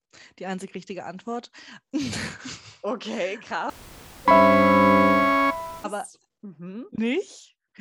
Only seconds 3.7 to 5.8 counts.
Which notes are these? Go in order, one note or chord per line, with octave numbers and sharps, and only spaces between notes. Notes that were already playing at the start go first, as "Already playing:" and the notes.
G2 C#4 C5 E5 B5